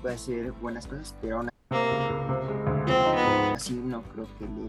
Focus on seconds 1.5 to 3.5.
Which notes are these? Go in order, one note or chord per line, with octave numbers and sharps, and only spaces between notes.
C3 A#3
C#2
C#2
C3
G#3
D2
F3 C4
D#4
B3
G#2